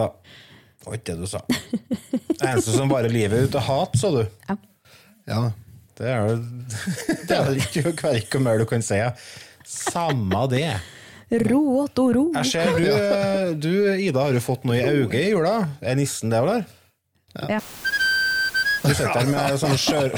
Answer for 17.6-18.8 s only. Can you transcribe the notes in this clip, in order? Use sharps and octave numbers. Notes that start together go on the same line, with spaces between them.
G6
G#6
G6
G6
G#6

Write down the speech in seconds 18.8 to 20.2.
Du sitter der med sånn sjør-